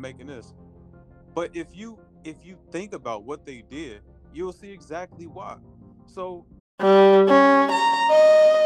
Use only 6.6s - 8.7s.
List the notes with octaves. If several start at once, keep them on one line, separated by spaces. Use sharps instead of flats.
G3
C#4
A#5
D#5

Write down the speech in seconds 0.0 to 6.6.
making this. But if you if you think about what they did, you'll see exactly why. So